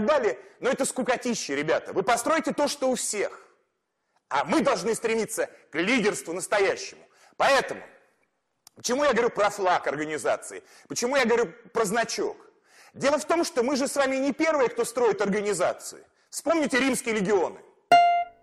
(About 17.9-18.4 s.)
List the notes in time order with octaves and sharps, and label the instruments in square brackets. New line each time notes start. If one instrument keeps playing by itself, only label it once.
[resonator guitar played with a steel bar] F5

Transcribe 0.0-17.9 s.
далее, но это скукотище, ребята. Вы построите то, что у всех. А мы должны стремиться к лидерству настоящему. Поэтому, почему я говорю про флаг организации? Почему я говорю про значок? Дело в том, что мы же с вами не первые, кто строит организации. Вспомните римские легионы.